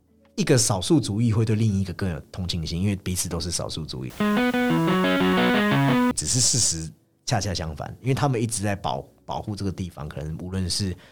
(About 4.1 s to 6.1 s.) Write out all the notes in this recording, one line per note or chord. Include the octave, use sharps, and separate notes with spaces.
G#3
B3
B3
E3
F#3
C#4
F#3
B3
G#3
C#3
B3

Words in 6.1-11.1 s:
只是事实恰恰相反，因为他们一直在保保护这个地方，可能无论是